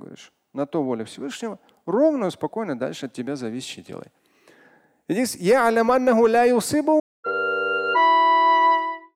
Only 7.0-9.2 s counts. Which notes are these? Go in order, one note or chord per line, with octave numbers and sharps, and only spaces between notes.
G2 A#4 F6
E4 F#4 B5